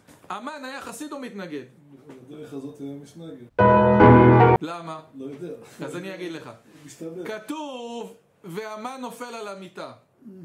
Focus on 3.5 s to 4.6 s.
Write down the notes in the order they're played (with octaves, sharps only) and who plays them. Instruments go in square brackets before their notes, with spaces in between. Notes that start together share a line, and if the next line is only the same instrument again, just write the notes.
[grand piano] E1 B4 D#5
E2 B2 G#4 B4
F#4 A#4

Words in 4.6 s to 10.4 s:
למה? לא יודע. אז אני אגיד לך. מסתבר. כתוב, והמן נופל על המיטה.